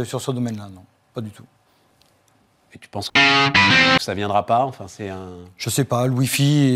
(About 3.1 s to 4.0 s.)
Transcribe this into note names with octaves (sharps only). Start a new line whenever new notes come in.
C#3
G2 B4
E2 C4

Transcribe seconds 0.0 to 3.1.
sur ce domaine-là, non, pas du tout. Et tu penses